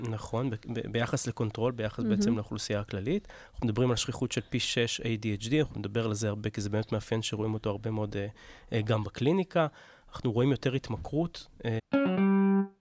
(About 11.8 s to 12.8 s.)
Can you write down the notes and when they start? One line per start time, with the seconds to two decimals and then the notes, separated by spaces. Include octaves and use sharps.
11.93 C#4
12.05 F#3
12.17 G3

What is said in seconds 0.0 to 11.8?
נכון, ב- ב- ביחס ל-control, ביחס mm-hmm. בעצם לאוכלוסייה הכללית. אנחנו מדברים על שכיחות של פי 6 ADHD, אנחנו נדבר על זה הרבה, כי זה באמת מאפיין שרואים אותו הרבה מאוד גם בקליניקה. אנחנו רואים יותר התמכרות,